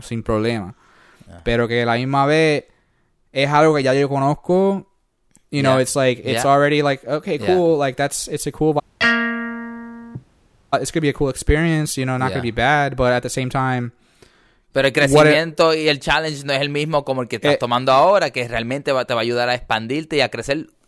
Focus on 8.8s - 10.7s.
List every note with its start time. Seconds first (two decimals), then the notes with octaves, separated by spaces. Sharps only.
9.01 A#3 A#4 E5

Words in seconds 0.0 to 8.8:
sin problema. Pero que la misma vez es algo que ya yo conozco. You know, it's like it's already like okay, cool. Like that's it's a cool.